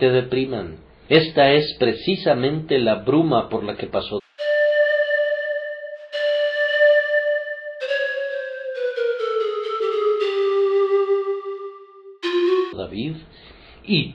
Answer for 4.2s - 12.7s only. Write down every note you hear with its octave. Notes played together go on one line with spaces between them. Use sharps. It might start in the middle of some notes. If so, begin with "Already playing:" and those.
D5
D5
C5
C#5
C5
B4
A#4
A4
G#4
A4
G4
G#4
G4
F4
F#4